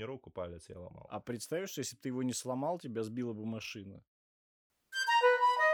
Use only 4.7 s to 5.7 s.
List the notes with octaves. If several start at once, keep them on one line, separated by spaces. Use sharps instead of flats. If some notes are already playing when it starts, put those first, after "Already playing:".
G6
A#5
B4
B5
D#5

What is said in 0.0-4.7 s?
руку, палец я ломал. А представь, что если бы ты его не сломал, тебя сбила бы машина.